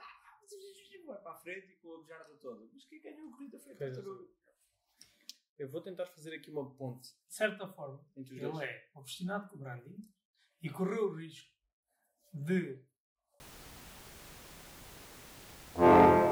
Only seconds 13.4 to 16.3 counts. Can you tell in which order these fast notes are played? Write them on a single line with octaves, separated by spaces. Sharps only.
F2 F3 C3 G#2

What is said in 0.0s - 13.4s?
Ah, vai para a frente e com a bujarda toda. Mas quem ganhou a corrida foi a tartaruga. Eu vou tentar fazer aqui uma ponte. De certa forma, ele dois. é obstinado com o branding e correu o risco de